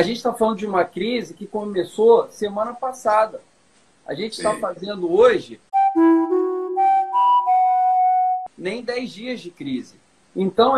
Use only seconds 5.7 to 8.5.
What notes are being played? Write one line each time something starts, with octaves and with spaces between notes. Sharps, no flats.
G5
E4
F#4
G5
B5
F#5